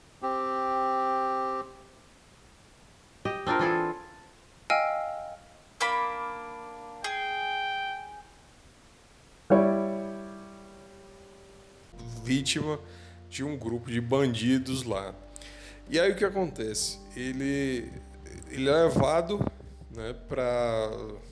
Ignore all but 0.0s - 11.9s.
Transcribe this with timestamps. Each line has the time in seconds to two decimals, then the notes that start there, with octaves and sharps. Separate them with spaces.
0.22 C4 G4
3.25 G4 D#5
3.47 C4 D4 F4 A#4
3.59 E3 F4 G#4 A4
4.70 D#5 F5 G5 G#5 E6 F6
5.81 A#3 D4 B5
7.04 G#4 G5
9.50 G3 E4 C#5 D5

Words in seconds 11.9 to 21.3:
vítima de um grupo de bandidos lá. E aí o que acontece? Ele, ele é levado né, para